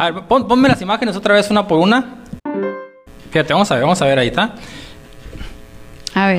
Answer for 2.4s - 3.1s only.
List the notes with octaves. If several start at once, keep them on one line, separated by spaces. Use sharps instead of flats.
D4
G3
C5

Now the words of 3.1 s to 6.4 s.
Fíjate, vamos a ver, vamos a ver ahí está. A ver.